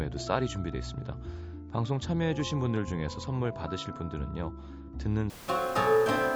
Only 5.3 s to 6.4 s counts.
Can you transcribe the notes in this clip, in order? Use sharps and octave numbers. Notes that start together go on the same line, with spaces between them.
F#3 C4 F4 F#4
B2 F#3 G#4 A4 A#5
B3 C4 D4 E4 G5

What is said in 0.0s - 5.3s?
외에도 쌀이 준비되어 있습니다. 방송 참여해주신 분들 중에서 선물 받으실 분들은요, 듣는